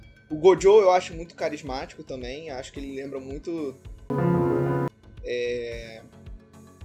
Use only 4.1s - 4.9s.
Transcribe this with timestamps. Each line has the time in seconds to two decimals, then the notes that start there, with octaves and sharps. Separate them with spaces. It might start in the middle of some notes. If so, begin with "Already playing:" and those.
Already playing: C#3 B3
4.18 F3
4.34 F2
4.50 C#3
4.66 B3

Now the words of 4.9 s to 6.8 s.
é,